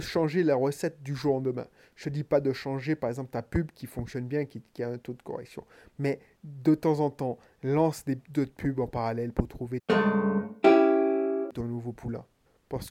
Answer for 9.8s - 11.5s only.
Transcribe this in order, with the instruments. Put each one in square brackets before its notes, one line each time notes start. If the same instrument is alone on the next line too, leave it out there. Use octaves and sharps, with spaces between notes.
[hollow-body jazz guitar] C#2 G2 G#3 A3
C#4 E4 G4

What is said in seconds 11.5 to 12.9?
ton nouveau poulain. Parce